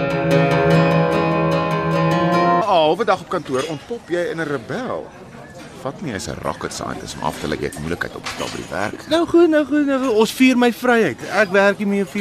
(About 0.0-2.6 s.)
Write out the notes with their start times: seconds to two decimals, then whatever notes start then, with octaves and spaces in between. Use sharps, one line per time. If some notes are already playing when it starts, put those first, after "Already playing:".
Already playing: C#3 E3
0.10 E2
0.31 C#3 E3
0.51 E2
0.70 E3 G#3 C#4
0.91 E2
1.11 E3 G#3 C#4
1.31 E2
1.51 E3 G#3 C#4
1.71 E2
1.91 E3 G#3 C#4
2.11 F3
2.32 C4 F4 A#4